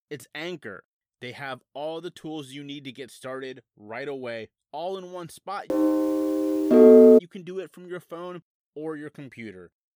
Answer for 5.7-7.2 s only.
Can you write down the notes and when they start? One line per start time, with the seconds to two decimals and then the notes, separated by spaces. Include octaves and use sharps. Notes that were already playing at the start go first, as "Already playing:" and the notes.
Already playing: D#4 G4 C5
6.71 B3 F#4 A4 D#5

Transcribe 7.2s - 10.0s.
You can do it from your phone or your computer.